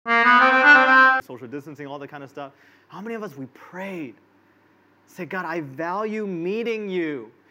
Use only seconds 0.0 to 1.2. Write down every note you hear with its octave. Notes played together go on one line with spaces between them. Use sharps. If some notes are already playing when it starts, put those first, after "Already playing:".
A#3
B3
C4
C4
D4
C4
C4